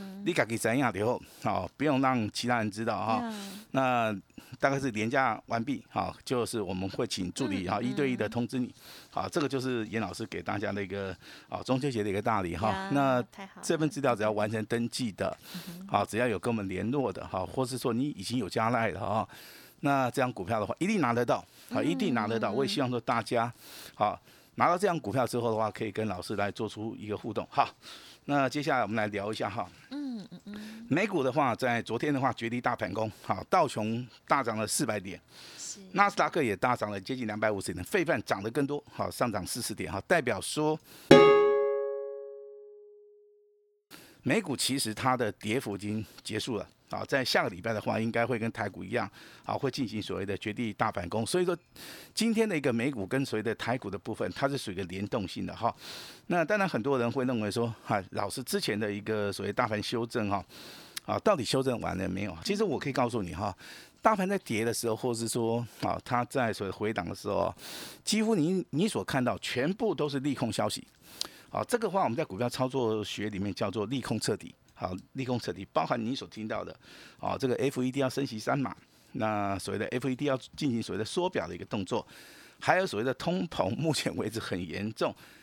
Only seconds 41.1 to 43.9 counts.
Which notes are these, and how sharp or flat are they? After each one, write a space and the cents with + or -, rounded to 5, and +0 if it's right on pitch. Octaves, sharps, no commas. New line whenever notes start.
G#4 +0 C#5 +0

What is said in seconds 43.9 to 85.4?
美股其实它的跌幅已经结束了。好，在下个礼拜的话，应该会跟台股一样，好，会进行所谓的绝地大反攻。所以说，今天的一个美股跟所谓的台股的部分，它是属于一个联动性的哈。那当然，很多人会认为说，哈，老师之前的一个所谓大盘修正哈，啊，到底修正完了没有？其实我可以告诉你哈，大盘在跌的时候，或是说啊，它在所谓回档的时候，几乎你你所看到全部都是利空消息。好，这个话我们在股票操作学里面叫做利空彻底。好，利空彻底，包含你所听到的，啊，这个 F E D 要升息三码，那所谓的 F E D 要进行所谓的缩表的一个动作，还有所谓的通膨，目前为止很严重，